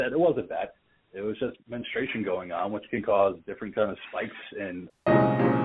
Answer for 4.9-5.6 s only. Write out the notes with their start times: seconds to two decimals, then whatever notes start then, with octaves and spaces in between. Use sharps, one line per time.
5.06 C2 A#2 F3 G#3 C#4 D#5
5.39 A#2 F3 G#3 C#4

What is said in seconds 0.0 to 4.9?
that. It wasn't that. It was just menstruation going on, which can cause different kind of spikes in